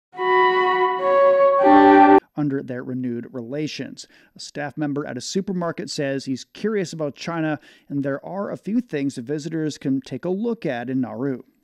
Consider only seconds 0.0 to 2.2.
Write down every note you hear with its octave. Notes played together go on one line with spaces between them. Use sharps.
F#4 B5
C#5
D4 G4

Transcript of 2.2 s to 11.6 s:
under their renewed relations. A staff member at a supermarket says he's curious about China, and there are a few things visitors can take a look at in Nauru.